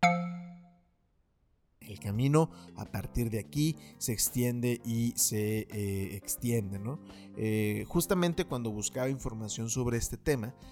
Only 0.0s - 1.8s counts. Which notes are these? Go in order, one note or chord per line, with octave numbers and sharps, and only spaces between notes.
F3 F5 E6 C#7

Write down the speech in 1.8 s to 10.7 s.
El camino a partir de aquí se extiende y se eh, extiende. ¿no? Eh, justamente cuando buscaba información sobre este tema,